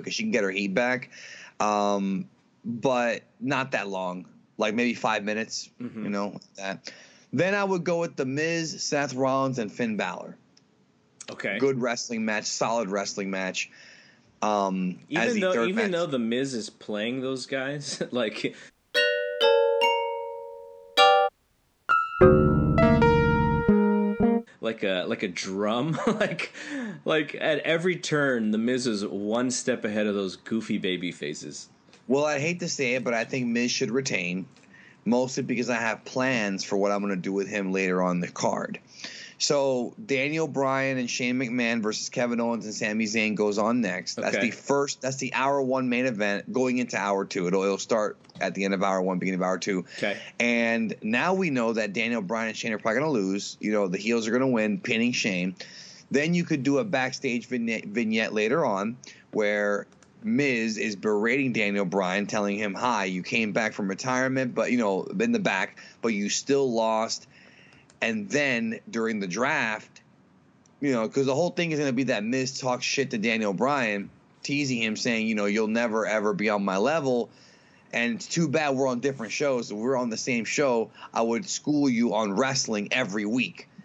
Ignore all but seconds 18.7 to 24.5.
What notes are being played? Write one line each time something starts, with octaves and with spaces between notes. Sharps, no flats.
B4 D5 F#6 A#6 E7 F7
A#4 C#5 A5
A#5 C#7
B4 D5 G5 D6 F6 F7
E6 F6
F1 D2 D#3 F#4 C5 D#6
A#3 E5
A#4
G#3
G#3 A#3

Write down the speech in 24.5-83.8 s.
like a like a drum, like like at every turn, the Miz is one step ahead of those goofy baby faces. Well, I hate to say it, but I think Miz should retain, mostly because I have plans for what I'm going to do with him later on the card. So Daniel Bryan and Shane McMahon versus Kevin Owens and Sami Zayn goes on next. That's Okay. the first. That's the hour one main event going into hour two. It'll, it'll start at the end of hour one, beginning of hour two. Okay. And now we know that Daniel Bryan and Shane are probably going to lose. You know the heels are going to win, pinning Shane. Then you could do a backstage vignette, vignette later on where Miz is berating Daniel Bryan, telling him, "Hi, you came back from retirement, but you know in the back, but you still lost." And then during the draft, you know, because the whole thing is going to be that Miz talks shit to Daniel Bryan, teasing him, saying, "You know, you'll never ever be on my level." And it's too bad we're on different shows. If we're on the same show, I would school you on wrestling every week.